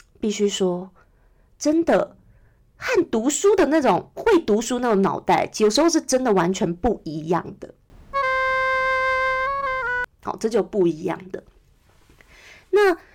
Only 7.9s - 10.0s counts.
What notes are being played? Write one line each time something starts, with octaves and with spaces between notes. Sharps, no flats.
C#5
C5
C#5
C#5
C5
A#4
B4